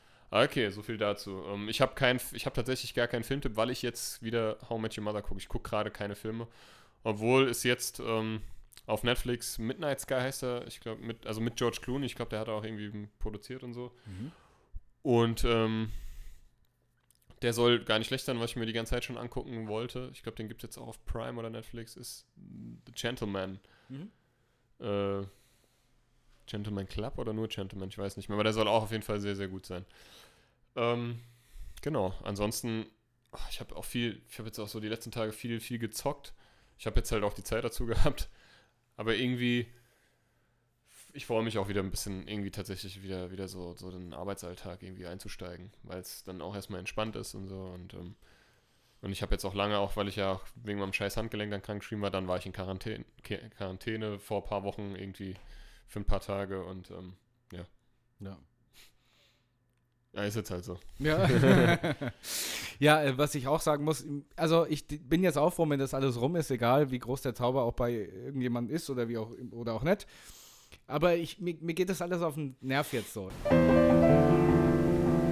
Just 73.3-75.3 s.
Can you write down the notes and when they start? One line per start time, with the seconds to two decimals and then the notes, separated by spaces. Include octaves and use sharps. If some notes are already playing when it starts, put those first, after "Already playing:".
73.45 D5
73.50 E2 C5
73.69 E2 C5
73.76 D5
73.90 E2
74.02 E5
74.09 D3
74.28 F3
74.48 E2
74.67 E2
74.87 F3
75.06 E2